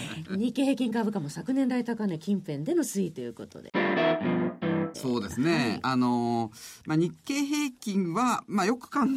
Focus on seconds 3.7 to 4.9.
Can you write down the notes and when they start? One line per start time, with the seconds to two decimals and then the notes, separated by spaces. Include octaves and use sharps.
3.75 G3 A3 C4 D4 F4 G4
3.96 E2 D#4 F4 F#4 A#4 E5
4.21 G2 B2 F3
4.62 G2 E3